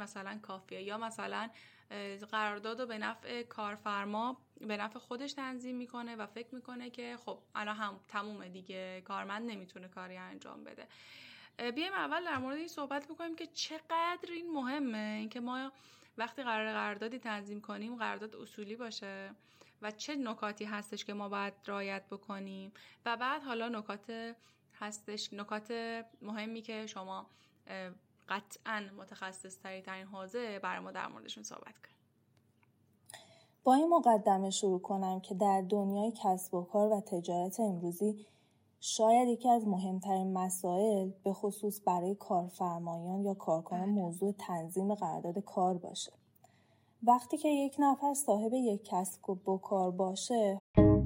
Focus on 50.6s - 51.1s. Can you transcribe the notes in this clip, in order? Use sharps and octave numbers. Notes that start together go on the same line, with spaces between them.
C2 G#2 G#3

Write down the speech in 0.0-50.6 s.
مثلا کافیه. یا مثلا قرارداد رو به نفع کارفرما به نفع خودش تنظیم می‌کنه و فکر می‌کنه که خب الان هم تمومه دیگه. کارمند نمی‌تونه کاری انجام بده. بیایم اول در مورد این صحبت می‌کنیم که چقدر این مهمه. اینکه ما وقتی قرار قراردادی تنظیم کنیم قرارداد اصولی باشه و چه نکاتی هستش که ما باید رعایت بکنیم. و بعد حالا نکات هستش نکات مهمی که شما قطعا متخصص تری در این حوزه برای ما در موردشون صحبت کنیم با این مقدمه شروع کنم که در دنیای کسب و کار و تجارت امروزی شاید یکی از مهمترین مسائل به خصوص برای کارفرمایان یا کارکنان بله. موضوع تنظیم قرارداد کار باشه وقتی که یک نفر صاحب یک کسب و کار باشه